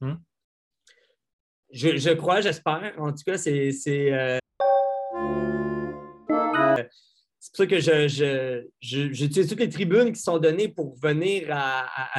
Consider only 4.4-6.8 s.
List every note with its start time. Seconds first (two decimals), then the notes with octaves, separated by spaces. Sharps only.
4.60 C#5 G5
5.13 D2 F4
6.30 A#3 D#4 A4
6.53 C#3 E4 D#6 F#6 A#6